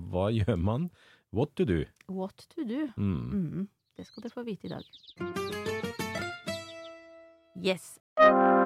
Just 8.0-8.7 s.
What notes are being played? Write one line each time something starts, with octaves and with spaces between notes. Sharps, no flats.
G3 C4 F4 D#5